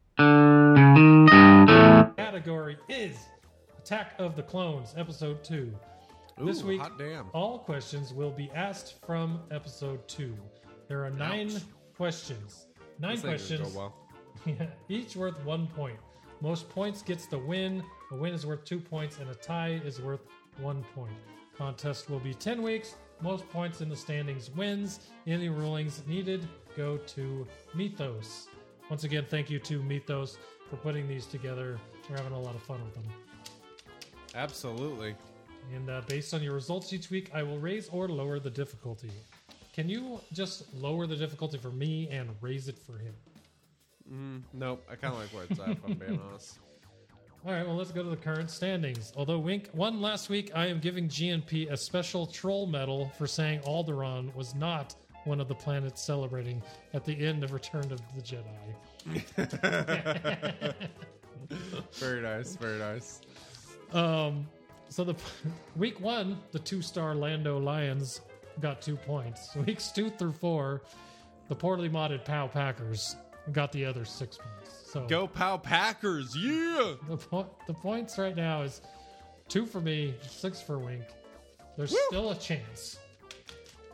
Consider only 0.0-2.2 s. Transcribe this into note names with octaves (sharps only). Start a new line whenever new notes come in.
D3
C#3
D#3
G2 D#5
E2 A2 A3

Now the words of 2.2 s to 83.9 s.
it. category is Attack of the Clones, Episode 2. this week, all questions will be asked from Episode 2. There are nine Ouch. questions. Nine questions, well. each worth one point. Most points gets the win. A win is worth two points, and a tie is worth one point. Contest will be 10 weeks. Most points in the standings wins. Any rulings needed go to Mythos. Once again, thank you to Mythos for putting these together. We're having a lot of fun with them. Absolutely. And uh, based on your results each week, I will raise or lower the difficulty. Can you just lower the difficulty for me and raise it for him? Nope. I kind of like where it's at. If I'm being honest. All right, well, let's go to the current standings. Although Wink won last week, I am giving GNP a special troll medal for saying Alderaan was not one of the planets celebrating at the end of Return of the Jedi. Very nice. Very nice. Um, so the week one, the two-star Lando Lions got two points. Weeks two through four, the poorly modded POW Packers got the other six points. So Go Pow Packers! Yeah. The, po- the points right now is two for me, six for Wink. There's Woo! still a chance.